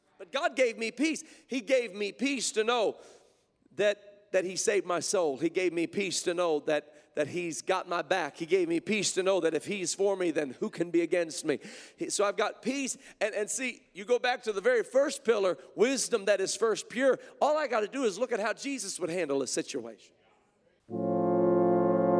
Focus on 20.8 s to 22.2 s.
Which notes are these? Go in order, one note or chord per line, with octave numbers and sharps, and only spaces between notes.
A2 F3 C#4 F4